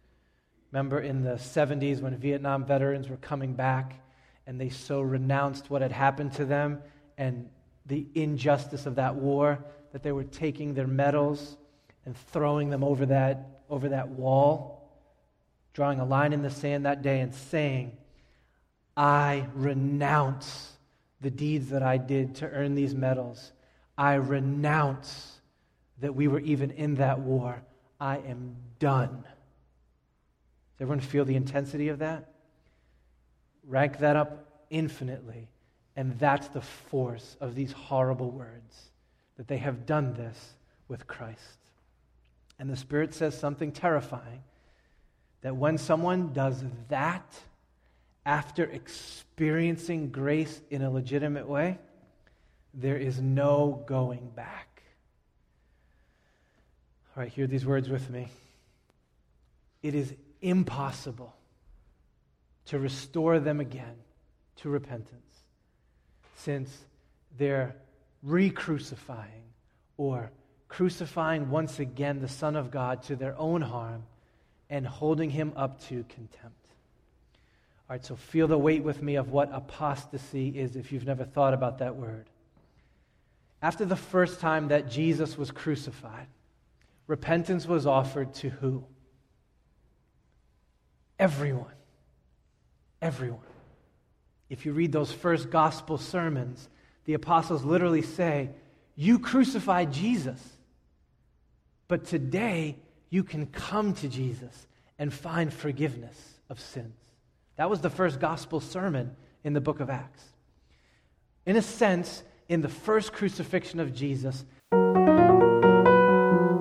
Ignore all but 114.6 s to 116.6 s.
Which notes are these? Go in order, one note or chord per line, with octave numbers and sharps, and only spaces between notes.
F#3 A#4
F#3 F#4
D#4
A#2 F4
F#4
A#2 A#4
F#3 A#4
F#3 B4
F#3
F3